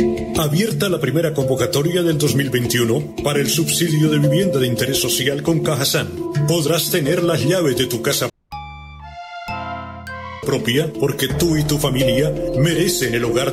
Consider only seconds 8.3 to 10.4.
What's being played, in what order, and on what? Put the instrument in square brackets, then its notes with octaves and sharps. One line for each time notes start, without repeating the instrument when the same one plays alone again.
[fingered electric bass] D2 [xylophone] G#5 [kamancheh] D6
[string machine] F5 [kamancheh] A5
[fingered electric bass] F2 B2 G#3 [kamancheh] C4 E4 [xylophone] A5
[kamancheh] C5 [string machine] B5 C#6 [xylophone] G6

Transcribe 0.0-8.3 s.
Abierta la primera convocatoria del 2021 para el subsidio de vivienda de interés social con Cajasan. Podrás tener las llaves de tu casa